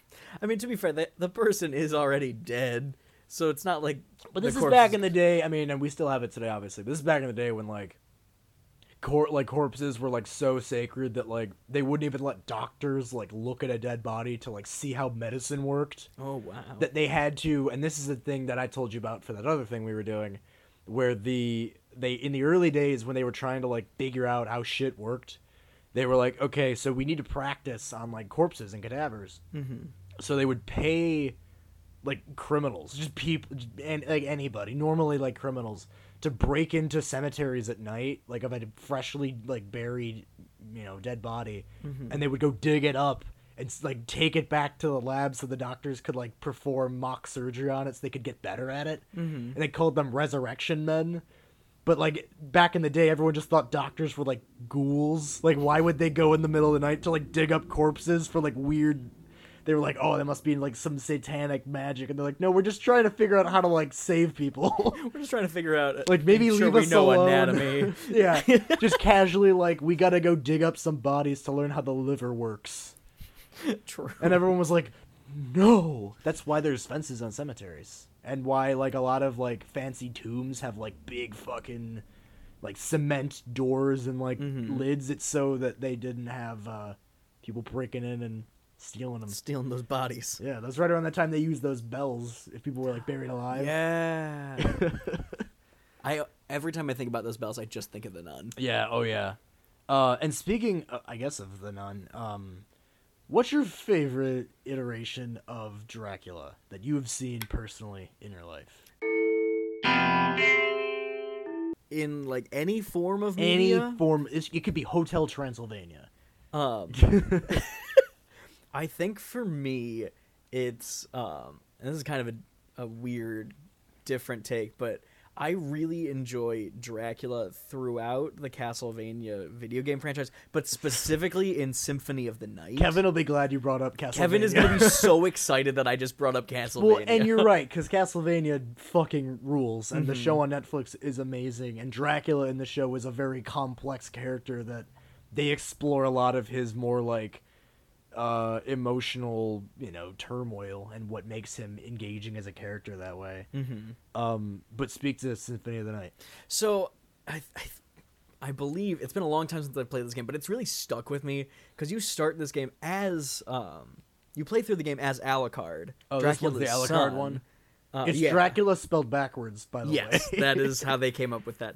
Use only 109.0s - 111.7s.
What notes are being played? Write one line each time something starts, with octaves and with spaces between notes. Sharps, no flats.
E4 A4 C#7
F2 C3 B3 B5 F6 G6
C4 G4 G#4 E5
E4